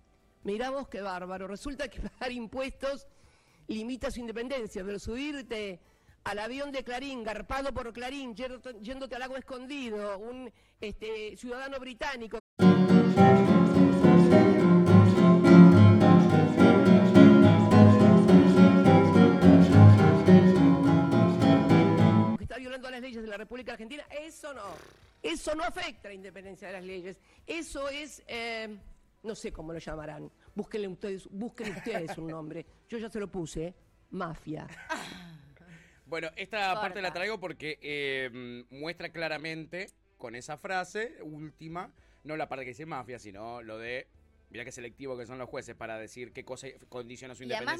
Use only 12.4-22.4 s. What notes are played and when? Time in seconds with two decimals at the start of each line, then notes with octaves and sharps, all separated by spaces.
12.59 D3 F#3 A#3
12.88 D3 F#3 A#3
13.16 C3 E3 G3 C4
13.45 D3 F3 A3 C#4
13.73 D#2 C#3 F#3 B3
14.01 D#2 D3 F3 G#3 B3
14.30 A#2 G3 B3 D#4 F#4
14.58 D2 D3 F3
14.86 G#2 D#3 F#3 B3
15.15 C3 F3 A3
15.44 C#3 F3 A3 C#4 E4
15.72 G#2 F3 A3
16.00 D3 F3 G#3 C4
16.30 D#3 G#3 B3
16.57 B2 G3 A#3 C#4 E4
16.85 B2 F#3 A3
17.14 C#3 E3 G#3 C#4 F4
17.42 A2 E3 G#3
17.71 G#2 D#3 G#3 B3
17.99 C3 F3 G#3
18.28 E2 C#3 F#3 B3 D4
18.56 A#2 F#3 A3 C#4
18.84 G2 E3 G3 C4
19.13 D3 F#3 A#3 C#4 F#4
19.42 F2 C#3 F#3 A3
19.70 G#2 D#3 G#3 B3
19.98 E2 C3 D#3 G3
20.26 D#3 F#3 B3
20.55 F2 C#3 E3
20.83 F#2 C#3 E3
21.12 A#2 F3 A3
21.40 D#2 C#3 E3 A3 C4
21.69 A2 E3 G3 B3 E4
21.98 A2 E3 A3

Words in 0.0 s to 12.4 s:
mira vos qué bárbaro. Resulta que pagar impuestos limita su independencia, pero subirte al avión de Clarín, garpado por Clarín, yéndote al agua escondido, un este, ciudadano británico